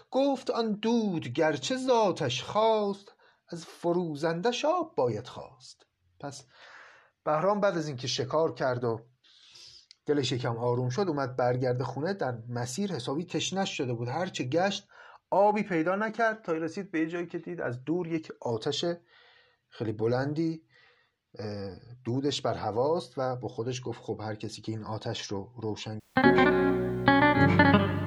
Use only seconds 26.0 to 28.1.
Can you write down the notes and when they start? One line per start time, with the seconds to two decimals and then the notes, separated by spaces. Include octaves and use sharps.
26.17 C4
26.24 B1 B2 F#3 C#4
26.38 C4
26.46 D4
26.52 C#4
27.08 C#4
27.22 D4
27.35 G2 D3 F3 C#4
27.59 D4
27.65 C#4
27.74 G#3
27.79 G3